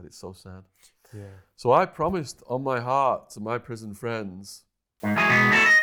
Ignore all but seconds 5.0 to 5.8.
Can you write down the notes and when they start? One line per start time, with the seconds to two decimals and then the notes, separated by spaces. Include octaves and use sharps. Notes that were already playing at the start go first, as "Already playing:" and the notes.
5.03 G#2
5.16 E3 F#3 G#3 G#5
5.30 B2 E3 G#3 B3
5.51 E2 A3 E4 F#4 A4 A5
5.66 D#5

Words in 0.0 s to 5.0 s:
It's so sad. Yeah. So I promised on my heart to my prison friends